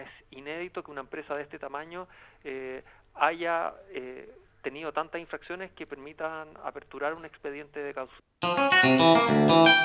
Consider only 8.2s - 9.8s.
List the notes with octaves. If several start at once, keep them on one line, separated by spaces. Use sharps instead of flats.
F3
C#4
F#4
C3
E3
A#3
D2
E3
G5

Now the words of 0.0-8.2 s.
Es inédito que una empresa de este tamaño eh, haya eh, tenido tantas infracciones que permitan aperturar un expediente de,